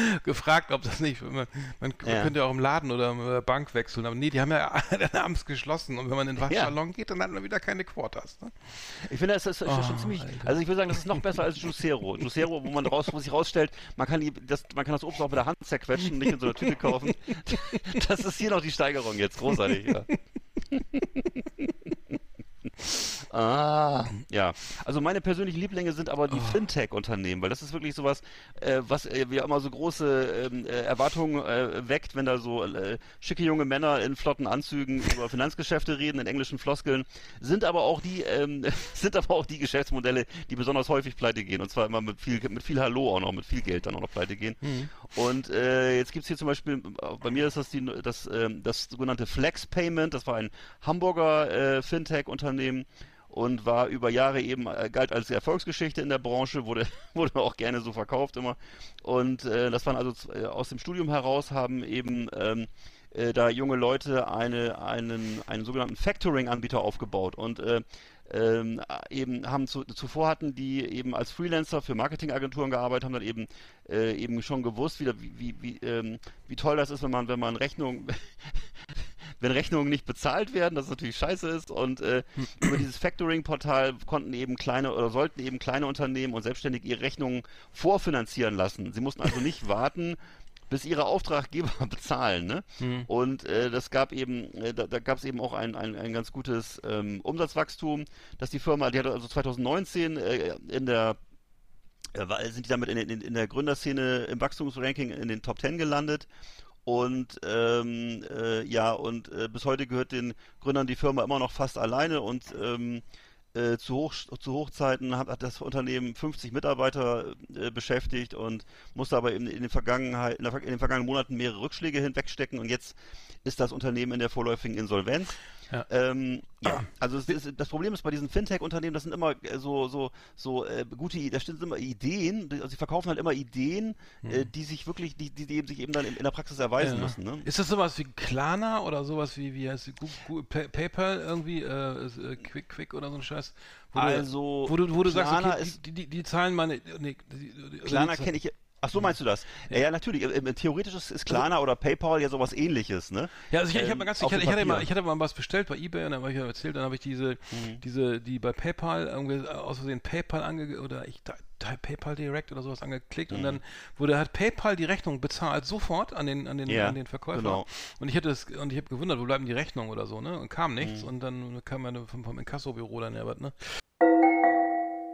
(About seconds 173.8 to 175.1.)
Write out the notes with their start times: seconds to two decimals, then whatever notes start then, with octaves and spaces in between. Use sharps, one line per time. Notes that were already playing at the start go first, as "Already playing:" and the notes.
174.01 E4 B4 F5
174.23 G5
174.44 F5